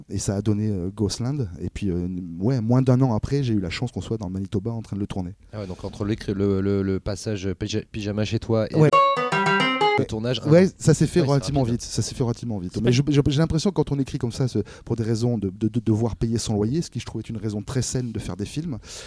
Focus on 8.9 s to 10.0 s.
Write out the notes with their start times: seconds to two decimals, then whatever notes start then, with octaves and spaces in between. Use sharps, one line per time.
8.93 C#5
9.17 B3
9.32 G3
9.46 G3
9.60 C4
9.81 G#4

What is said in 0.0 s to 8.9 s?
Et ça a donné euh, Ghostland. Et puis, euh, ouais, moins d'un an après, j'ai eu la chance qu'on soit dans le Manitoba en train de le tourner. Ah ouais, Donc entre le, le- le passage pyja- pyjama chez toi et Ouais.